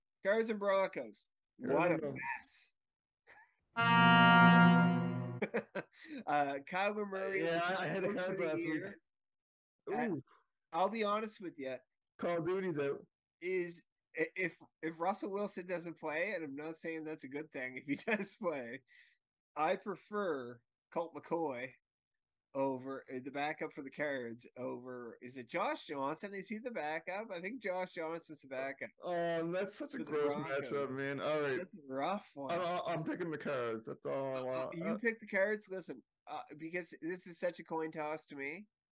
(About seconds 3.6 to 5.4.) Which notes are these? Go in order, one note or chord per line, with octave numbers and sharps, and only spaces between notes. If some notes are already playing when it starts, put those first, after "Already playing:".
B2 F3 A#3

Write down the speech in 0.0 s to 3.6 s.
cards and Broncos. What a mess!